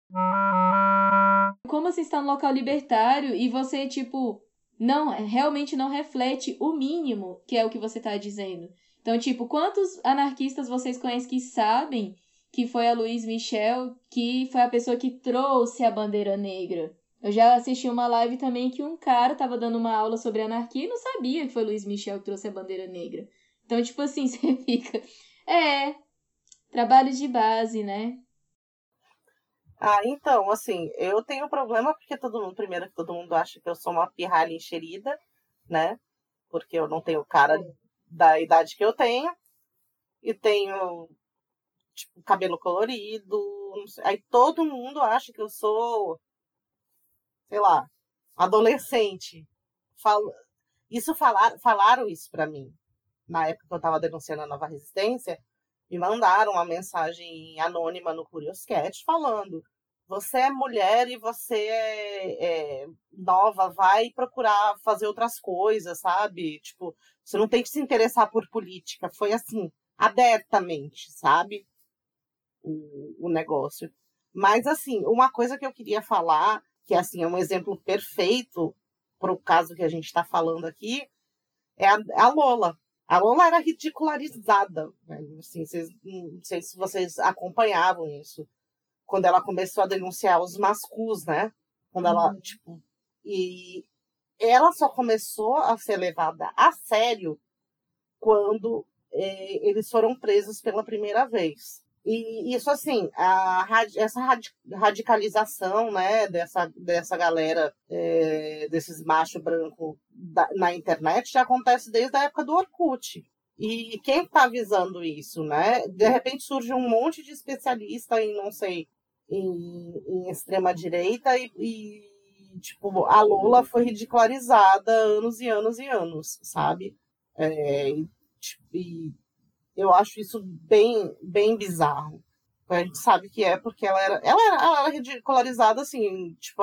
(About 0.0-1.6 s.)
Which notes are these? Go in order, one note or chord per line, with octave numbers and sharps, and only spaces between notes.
F#3
G3
F#3
G3
G3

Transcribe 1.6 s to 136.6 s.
Como você está no local libertário e você, tipo, não, realmente não reflete o mínimo que é o que você tá dizendo. Então, tipo, quantos anarquistas vocês conhecem que sabem que foi a Luiz Michel que foi a pessoa que trouxe a bandeira negra? Eu já assisti uma live também que um cara tava dando uma aula sobre anarquia e não sabia que foi Luiz Michel que trouxe a bandeira negra. Então, tipo assim, você fica. É, trabalho de base, né? Ah, então, assim, eu tenho problema porque todo mundo, primeiro que todo mundo acha que eu sou uma pirralha encherida, né? Porque eu não tenho cara da idade que eu tenho. E tenho, tipo, cabelo colorido. Aí todo mundo acha que eu sou, sei lá, adolescente. Falo... Isso falar... falaram isso para mim. Na época que eu tava denunciando a nova resistência, me mandaram uma mensagem anônima no Curioscat falando você é mulher e você é, é, nova, vai procurar fazer outras coisas, sabe? Tipo, você não tem que se interessar por política. Foi assim, abertamente, sabe? O, o negócio. Mas, assim, uma coisa que eu queria falar, que assim, é um exemplo perfeito para o caso que a gente está falando aqui, é a, a, Lola. A Lola era ridicularizada. Né? Assim, vocês, não sei se vocês acompanhavam isso quando ela começou a denunciar os mascus, né? Quando ela, uhum. tipo, e ela só começou a ser levada a sério quando é, eles foram presos pela primeira vez. E isso, assim, a, essa radicalização, né, dessa, dessa galera, é, desses machos brancos na internet já acontece desde a época do Orkut. E quem está avisando isso, né? De repente surge um monte de especialista em, não sei, em, em extrema direita e, e, E, tipo, a Lula foi ridicularizada anos e anos e anos, sabe? É, e, tipo, e eu acho isso bem, bem bizarro. A gente sabe que é porque ela era, ela era, ela era ridicularizada, assim, tipo,